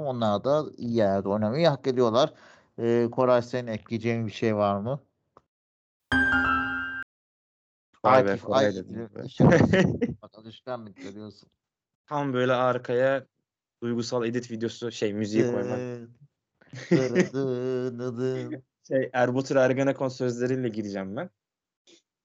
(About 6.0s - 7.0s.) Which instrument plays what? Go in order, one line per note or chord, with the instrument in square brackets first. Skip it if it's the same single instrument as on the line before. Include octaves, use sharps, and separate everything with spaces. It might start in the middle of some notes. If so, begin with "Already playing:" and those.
[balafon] C4 [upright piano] G6
[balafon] C4 [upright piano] F6
[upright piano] E6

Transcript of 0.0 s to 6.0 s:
Onlar da iyi yerde oynamayı hak ediyorlar. E, Koray senin ekleyeceğin bir şey var mı?